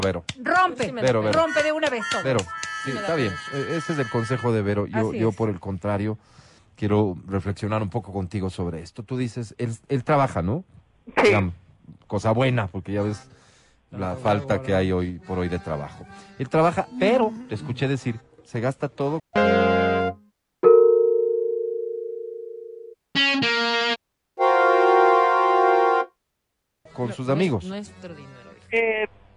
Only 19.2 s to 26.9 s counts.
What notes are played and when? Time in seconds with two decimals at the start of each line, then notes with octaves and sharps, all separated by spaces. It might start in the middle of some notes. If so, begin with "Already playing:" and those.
19.36 F#2 G#3 C5 F5
20.63 F#4 A4 A#4
23.16 C#4
23.43 A#3
24.40 F4 F#4 A#4 C5 F5 G5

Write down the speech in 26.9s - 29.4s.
con sus No amigos. Nuestro dinero. eh,